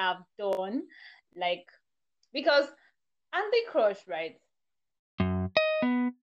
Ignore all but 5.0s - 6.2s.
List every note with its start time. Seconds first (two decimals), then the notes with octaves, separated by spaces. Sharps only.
5.20 F#2
5.57 D#5
5.82 B3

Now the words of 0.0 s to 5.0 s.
have done, like because anti crush, right?